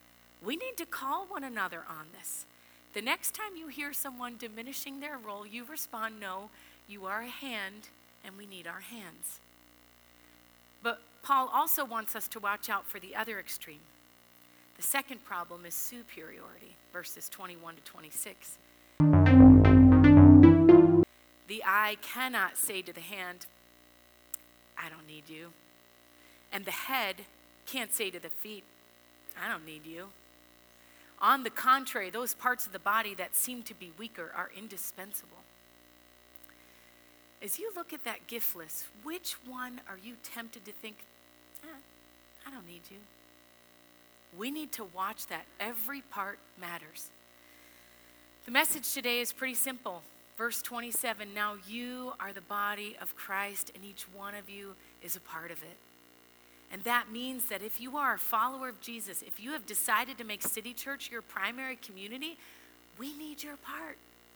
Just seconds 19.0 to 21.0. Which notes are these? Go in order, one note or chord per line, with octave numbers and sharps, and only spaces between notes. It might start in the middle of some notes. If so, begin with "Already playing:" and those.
Already playing: D#3 D4
F#2
C4
G#1
G#1 C4
D#3
D4
F#2
E3 E4
G2 F4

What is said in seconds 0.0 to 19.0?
We need to call one another on this. The next time you hear someone diminishing their role, you respond, No, you are a hand, and we need our hands. But Paul also wants us to watch out for the other extreme. The second problem is superiority, verses 21 to 26.